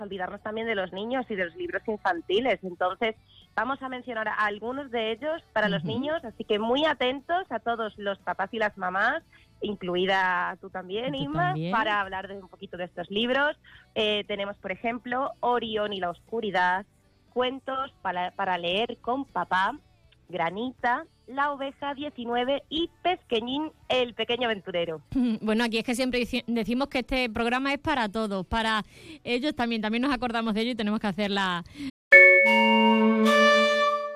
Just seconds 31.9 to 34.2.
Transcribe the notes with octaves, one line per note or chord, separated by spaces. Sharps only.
F#4 C#5 A6 C#7
A3 A#5
D5 D6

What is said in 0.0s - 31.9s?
a olvidarnos también de los niños y de los libros infantiles. Entonces, Vamos a mencionar a algunos de ellos para los niños, así que muy atentos a todos los papás y las mamás, incluida tú también, Inma, para hablar de un poquito de estos libros. Eh, tenemos, por ejemplo, Orión y la Oscuridad, cuentos para, para leer con papá, Granita, la oveja 19 y Pesqueñín, el pequeño aventurero. Bueno, aquí es que siempre decimos que este programa es para todos, para ellos también, también nos acordamos de ello y tenemos que hacer la,